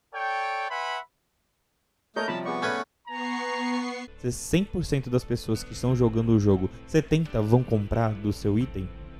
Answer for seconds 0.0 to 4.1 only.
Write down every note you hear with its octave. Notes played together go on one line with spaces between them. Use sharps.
A4 C#5 D5 G5
B4 E5 F#5 G#5 B5 C6
A3 A#3 A#4 C#5 D#5 A#5 G6
C3 F3 G3 A5 B5
B3 G#4 D5 C#6
A3 C#4 B4 G#5
B3 G#5 A#5 C#6 C7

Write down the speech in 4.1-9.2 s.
100% das pessoas que estão jogando o jogo, 70 vão comprar do seu item,